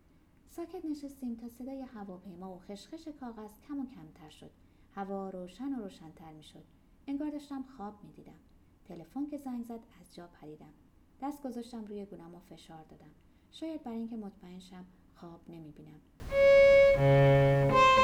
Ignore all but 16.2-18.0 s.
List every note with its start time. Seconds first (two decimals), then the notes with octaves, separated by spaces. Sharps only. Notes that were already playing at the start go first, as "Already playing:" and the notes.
16.33 C#5
16.99 C#3
17.72 C5